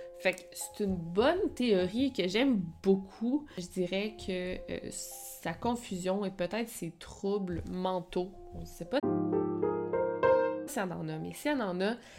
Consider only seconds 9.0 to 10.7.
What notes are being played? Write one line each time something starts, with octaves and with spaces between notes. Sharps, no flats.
G#2 F3 F4 G4
G4 A4
G#4 A#4
A#4 C5
A#4 C5